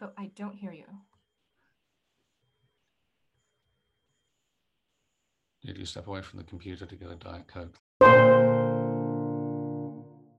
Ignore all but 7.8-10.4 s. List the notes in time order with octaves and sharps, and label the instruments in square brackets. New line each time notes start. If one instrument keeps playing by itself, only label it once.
[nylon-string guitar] A#2 D3 D4 [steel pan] C5